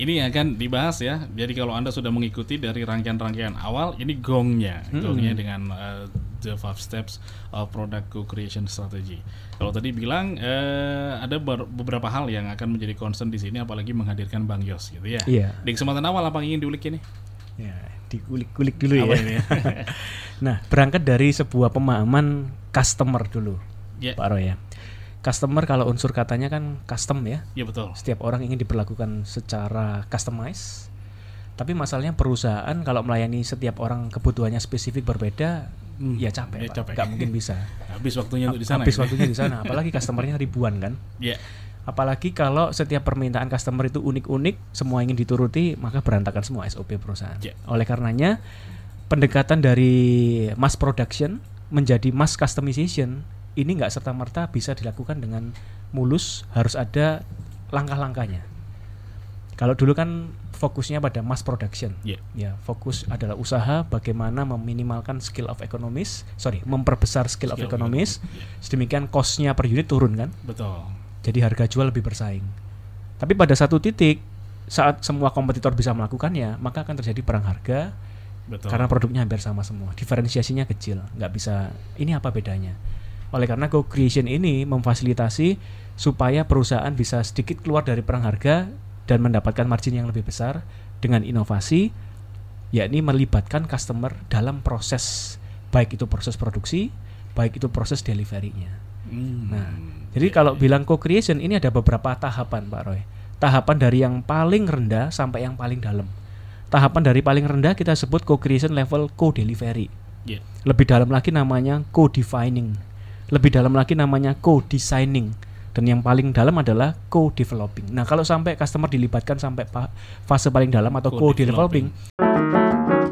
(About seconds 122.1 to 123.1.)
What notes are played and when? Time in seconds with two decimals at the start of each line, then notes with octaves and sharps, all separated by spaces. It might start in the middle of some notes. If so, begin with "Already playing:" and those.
122.19 F#3 A3 E4
122.36 D#3
122.53 F#3 A3 E4
122.70 D#2
122.87 D#3 F#3 C#4